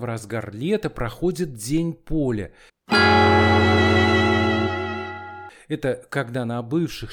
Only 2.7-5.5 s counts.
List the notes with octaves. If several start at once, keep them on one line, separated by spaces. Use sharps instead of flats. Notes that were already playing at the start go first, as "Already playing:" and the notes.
F#2 A2 F#4 G#4 E5 G#5 F6 G#6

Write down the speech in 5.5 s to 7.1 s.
Это когда на бывших